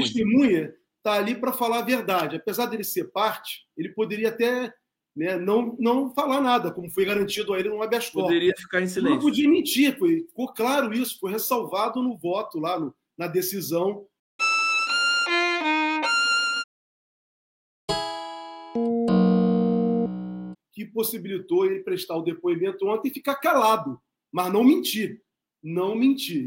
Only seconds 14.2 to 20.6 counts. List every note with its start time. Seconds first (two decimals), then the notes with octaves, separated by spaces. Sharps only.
14.40 E6
14.89 F6
15.29 F4
15.63 D#4
16.05 F6
17.89 E4 G#4
18.75 A#3
19.08 B1